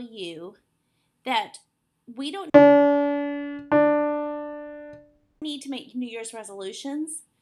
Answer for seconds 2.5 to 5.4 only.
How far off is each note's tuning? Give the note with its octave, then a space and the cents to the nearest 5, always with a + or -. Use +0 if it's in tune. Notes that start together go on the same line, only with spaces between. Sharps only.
D4 -40
D4 +10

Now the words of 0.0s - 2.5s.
you that we don't